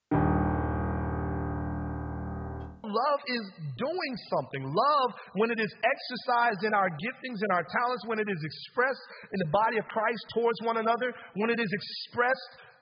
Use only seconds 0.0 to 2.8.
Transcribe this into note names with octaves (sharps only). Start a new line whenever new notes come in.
D#1 G2 D#3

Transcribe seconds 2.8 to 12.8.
love is doing something. Love, when it is exercised in our giftings and our talents, when it is expressed in the body of Christ towards one another, when it is expressed